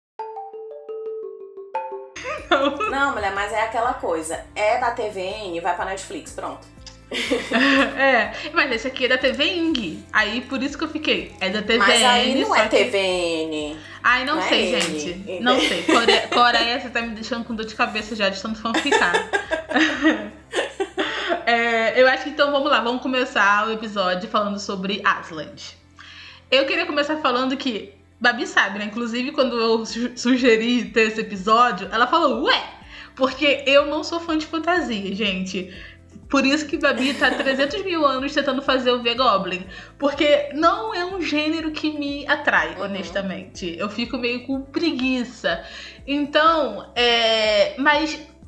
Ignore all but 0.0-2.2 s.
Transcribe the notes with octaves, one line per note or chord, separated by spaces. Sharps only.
A4 A5
G5
A4
D5
A4
A4
G4
G4
G4
C5 A5
G4